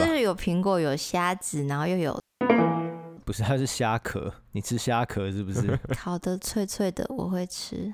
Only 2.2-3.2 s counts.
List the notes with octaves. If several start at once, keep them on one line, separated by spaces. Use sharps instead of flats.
B3
A#3
E3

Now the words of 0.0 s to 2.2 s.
就是有苹果，有虾子，然后又有……